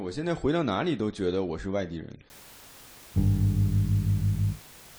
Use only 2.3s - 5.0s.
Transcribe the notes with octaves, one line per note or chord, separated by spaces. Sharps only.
G#1 G2